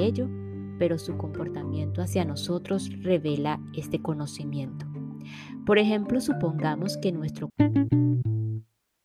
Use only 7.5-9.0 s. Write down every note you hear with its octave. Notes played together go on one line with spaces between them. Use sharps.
A2 D4
C#4
B2 D4
A2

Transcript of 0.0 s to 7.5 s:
ello, pero su comportamiento hacia nosotros revela este conocimiento. Por ejemplo, supongamos que nuestro